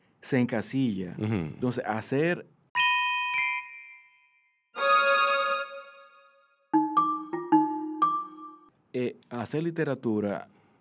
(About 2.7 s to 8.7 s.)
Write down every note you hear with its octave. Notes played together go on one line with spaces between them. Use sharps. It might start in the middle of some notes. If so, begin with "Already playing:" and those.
B5 A#6 D#7 E7 G7
C7 D7
C#5 D#6 F6
D#4
D6
F4
D#4
D6